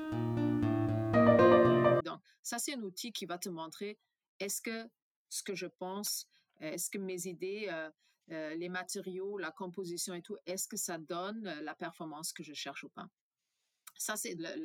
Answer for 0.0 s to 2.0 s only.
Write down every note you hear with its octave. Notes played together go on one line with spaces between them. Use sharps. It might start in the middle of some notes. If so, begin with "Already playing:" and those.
Already playing: D#4
A#2
D4
A2
A2
A#3 D#5
D5
F4 C5
D5
C3
D5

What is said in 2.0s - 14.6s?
Donc, ça, c'est un outil qui va te montrer est-ce que ce que je pense, est-ce que mes idées, les matériaux, la composition et tout, est-ce que ça donne la performance que je cherche ou pas? Ça, c'est